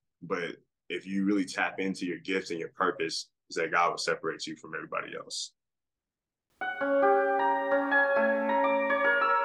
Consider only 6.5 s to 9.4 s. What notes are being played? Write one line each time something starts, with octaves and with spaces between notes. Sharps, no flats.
F#5
C#4
G4
A#5
C#4
G#5
A3
A#5
D6
C#5
A#4
E6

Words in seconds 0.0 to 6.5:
but if you really tap into your gift and your purpose, is that God will separate you from everybody else.